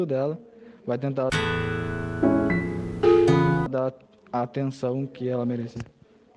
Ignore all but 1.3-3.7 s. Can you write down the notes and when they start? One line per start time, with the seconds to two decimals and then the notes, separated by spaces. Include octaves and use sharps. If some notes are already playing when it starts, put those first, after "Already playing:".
1.32 E2 A2 E5 F#6
2.23 G#3 C#4 E4
2.50 F3 B6
3.03 F4 G#4 A4
3.28 C#3 E3 B3